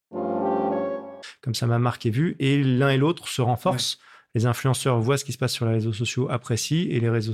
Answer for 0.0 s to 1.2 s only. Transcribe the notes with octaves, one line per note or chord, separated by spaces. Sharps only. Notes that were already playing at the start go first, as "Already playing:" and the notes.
G2 F3 A3 C#4 F4
G4
C#5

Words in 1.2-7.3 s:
comme ça ma marque est vue. Et l'un et l'autre se renforcent. Les influenceurs voient ce qui se passe sur les réseaux sociaux, apprécient, et les réseaux